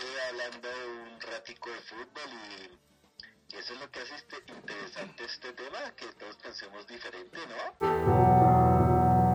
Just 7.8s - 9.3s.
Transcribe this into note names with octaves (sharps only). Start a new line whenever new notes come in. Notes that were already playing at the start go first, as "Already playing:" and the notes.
Already playing: E2 G4 A4
B2 F#3
E2
B2 F#3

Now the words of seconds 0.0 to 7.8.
hablando un ratico de fútbol y, eso es lo que hace este, interesante este tema, que todos pensemos diferente, ¿no?